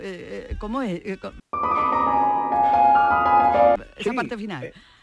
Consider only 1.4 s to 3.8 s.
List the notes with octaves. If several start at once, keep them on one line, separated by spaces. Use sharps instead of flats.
D6
B5 D#6
D6
B5 D#6
A#5 D6
G#5 B5
F5 G#5
F5 G#5
D6 F6
B5 D#6
G#5 B5
F5 G#5
D5 F5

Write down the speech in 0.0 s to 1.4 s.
Eh, eh, ¿Cómo es eh,